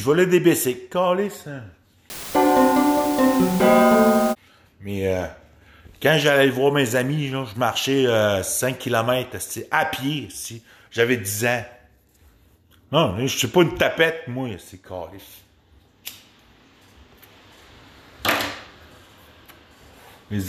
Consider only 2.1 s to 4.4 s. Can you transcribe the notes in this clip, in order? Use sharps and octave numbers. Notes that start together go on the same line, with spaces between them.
D4 F#4 C5 F#5 A5
C4
D4
D4
C4
F#3
G3 A#3 F#4 C5 D#5 G5
A3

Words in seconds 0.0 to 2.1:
volais des BC, calice, hein.